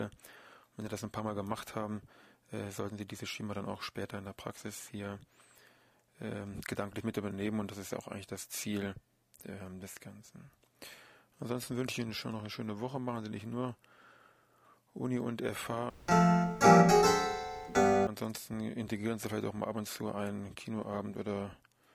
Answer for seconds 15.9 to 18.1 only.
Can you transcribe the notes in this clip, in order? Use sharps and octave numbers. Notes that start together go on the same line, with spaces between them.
F3 A3
E3 F3 G3 A#3 C#4 C#5
F#4 G#4 D#5 F#5 G5
A4 C5 F#5 G5 B5
G2 B3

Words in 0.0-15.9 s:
Und wenn Sie das ein paar Mal gemacht haben, äh, sollten Sie dieses Schema dann auch später in der Praxis hier ähm, gedanklich mit übernehmen und das ist ja auch eigentlich das Ziel ähm, des Ganzen. Ansonsten wünsche ich Ihnen schon noch eine schöne Woche. Machen Sie nicht nur Uni und FH.